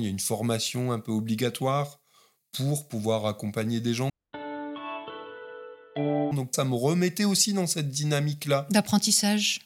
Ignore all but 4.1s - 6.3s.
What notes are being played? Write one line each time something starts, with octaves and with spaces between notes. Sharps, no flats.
D4 A4
E4 A5 C#6
A4 B4
D3 E5 G5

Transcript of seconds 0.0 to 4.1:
Il y a une formation un peu obligatoire pour pouvoir accompagner des gens.